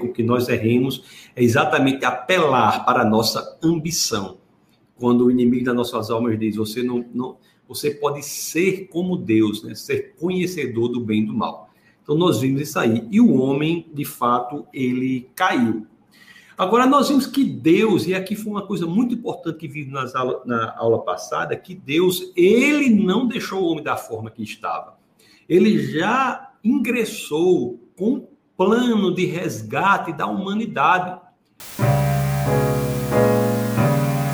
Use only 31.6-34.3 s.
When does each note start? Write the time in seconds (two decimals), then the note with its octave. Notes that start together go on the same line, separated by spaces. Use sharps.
31.79 C#2 C#3 G3
32.45 C#2 B2 G#3 C#4 G#4
33.11 A#2 G#3 C#4 G#4 B4
33.77 D#2 C#3 G3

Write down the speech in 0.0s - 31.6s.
com que nós erremos é exatamente apelar para a nossa ambição. Quando o inimigo das nossas almas diz: você não, não você pode ser como Deus, né? ser conhecedor do bem e do mal. Então nós vimos isso aí. E o homem, de fato, ele caiu. Agora, nós vimos que Deus, e aqui foi uma coisa muito importante que vimos aula, na aula passada, que Deus, ele não deixou o homem da forma que estava. Ele já ingressou com um plano de resgate da humanidade.